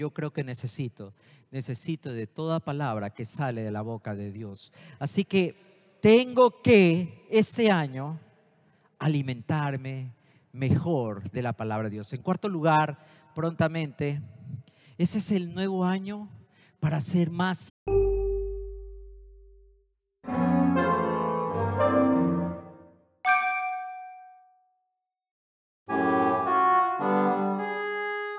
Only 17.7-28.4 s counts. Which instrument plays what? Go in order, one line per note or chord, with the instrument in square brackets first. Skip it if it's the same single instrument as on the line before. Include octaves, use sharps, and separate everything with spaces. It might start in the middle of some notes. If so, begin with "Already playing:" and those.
[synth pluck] G1 G4
[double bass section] F2 A3 C#4 [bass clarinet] B3
[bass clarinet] E3 [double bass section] G#3 A3 [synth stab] F4 C5
[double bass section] G2 D3 A#3
[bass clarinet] A2 [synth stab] C4 D5
[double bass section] F2 D#3
[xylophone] F#5 D6 G6 D7
[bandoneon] F#2 A2 G4 G#5
F4 F#4
D3 G3 B3 D4
G3
G#4